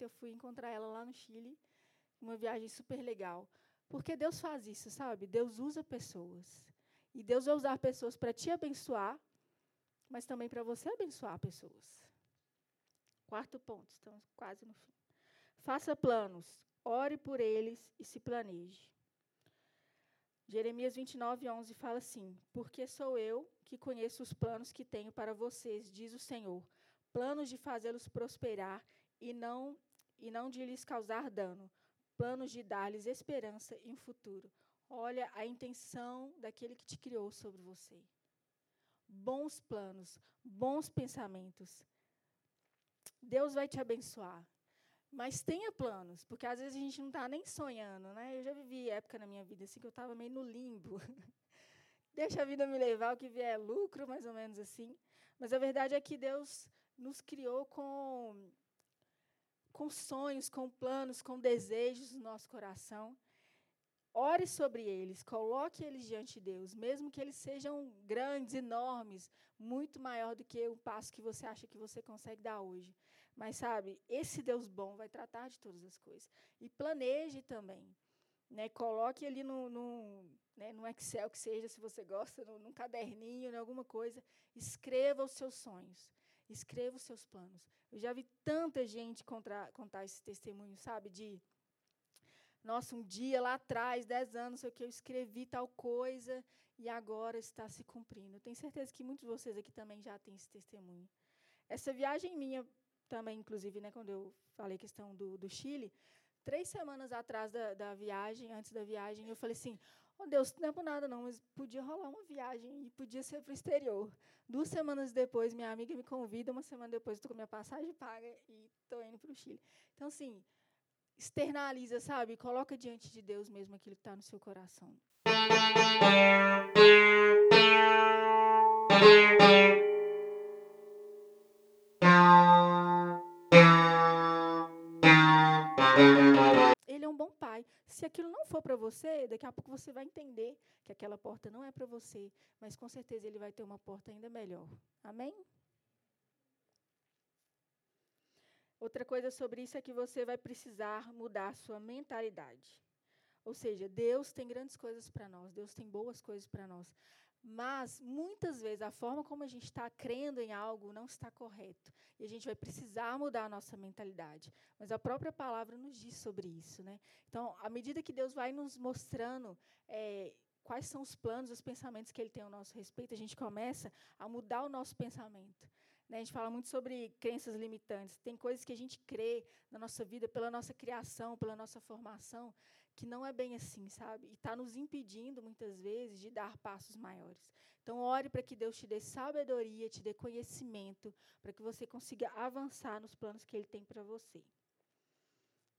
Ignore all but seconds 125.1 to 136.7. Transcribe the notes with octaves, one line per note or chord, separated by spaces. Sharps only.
A3
A3
A3
G3
G#3
A3
G3
G#3
G3
F3
E3
D#3
C3
C#3
C#3
C3
B2